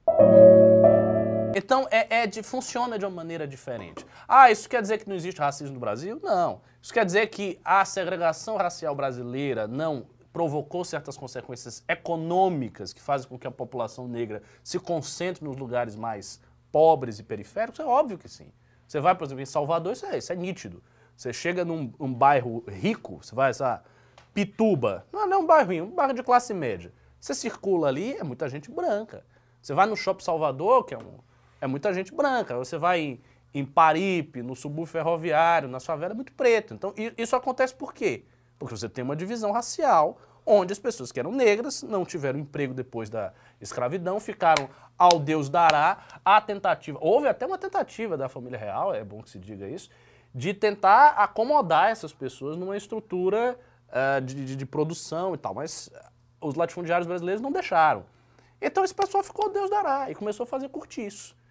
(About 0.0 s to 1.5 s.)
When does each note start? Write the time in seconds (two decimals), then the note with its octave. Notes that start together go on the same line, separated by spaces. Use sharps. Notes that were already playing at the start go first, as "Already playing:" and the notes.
0.08 E5
0.19 A2 F#3 C#5 D#5
0.84 D5 E5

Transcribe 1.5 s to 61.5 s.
Então, é, é de, funciona de uma maneira diferente. Ah, isso quer dizer que não existe racismo no Brasil? Não. Isso quer dizer que a segregação racial brasileira não provocou certas consequências econômicas que fazem com que a população negra se concentre nos lugares mais pobres e periféricos? É óbvio que sim. Você vai, por exemplo, em Salvador, isso é, isso é nítido. Você chega num, num bairro rico, você vai, sabe, Pituba, não é não um bairro um bairro de classe média. Você circula ali, é muita gente branca. Você vai no Shopping Salvador, que é, um, é muita gente branca. Você vai em, em Paripe, no subúrbio ferroviário, na favela, é muito preto. Então, isso acontece por quê? Porque você tem uma divisão racial, onde as pessoas que eram negras não tiveram emprego depois da escravidão, ficaram ao Deus dará, a tentativa, houve até uma tentativa da família real, é bom que se diga isso, de tentar acomodar essas pessoas numa estrutura ah, de, de- de produção e tal, mas ah, os latifundiários brasileiros não deixaram. Então esse pessoal ficou Deus dará e começou a fazer cortiço.